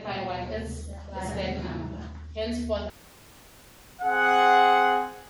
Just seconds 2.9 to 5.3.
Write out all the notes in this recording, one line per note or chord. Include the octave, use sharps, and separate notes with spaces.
C4 G#4 F#5